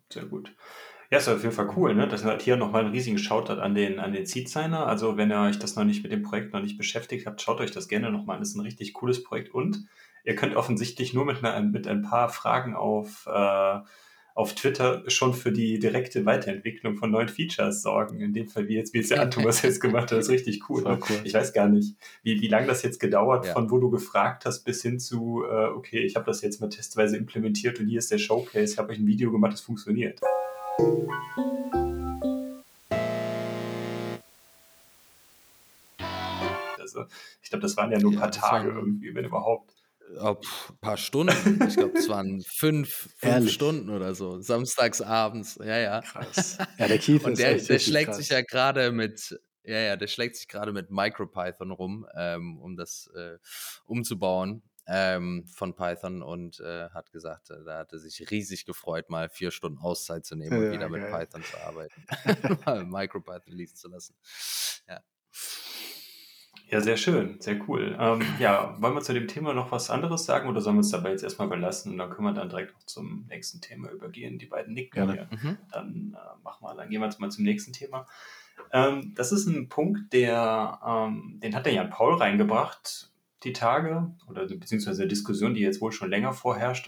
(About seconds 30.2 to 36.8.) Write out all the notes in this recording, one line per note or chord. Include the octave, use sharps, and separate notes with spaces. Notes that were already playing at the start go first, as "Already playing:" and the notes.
C5 C#5 F#5 G#5 D#6
C3 D#3 E4 F4 G#4 A#4
A5 B5 C#6 F#6
B3 C4 C#5 A5
D2 C4 F4 G5 E6
C4 D5
A#2 F3 G#3 E5
F#2 E4 F#5 B5
F4 G4 D5 A5 C#6 F6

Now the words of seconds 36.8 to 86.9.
Also ich glaube, das waren ja nur ein Ja, paar Tage waren- irgendwie, wenn überhaupt. Oh, pff, paar Stunden. Ich glaube, es waren fünf, fünf? Stunden oder so. Samstags abends. Ja, ja. Krass. Ja, der Keith Und der, der schlägt krass. sich ja gerade mit, ja, ja, der schlägt sich gerade mit MicroPython rum, ähm, um das äh, umzubauen ähm, von Python und äh, hat gesagt, äh, da hat er sich riesig gefreut, mal vier Stunden Auszeit zu nehmen und Ja, wieder mit geil. Python zu arbeiten, mal MicroPython lesen zu lassen. Ja. Ja, sehr schön, sehr cool. Ähm, ja, wollen wir zu dem Thema noch was anderes sagen oder sollen wir uns dabei jetzt erstmal belassen und dann können wir dann direkt noch zum nächsten Thema übergehen. Die beiden nicken Gerne. hier. Mhm. Dann äh, machen wir, dann gehen wir jetzt mal zum nächsten Thema. Ähm, das ist ein Punkt, der, ähm, den hat der Jan Paul reingebracht, die Tage, oder beziehungsweise Diskussion, die jetzt wohl schon länger vorherrscht.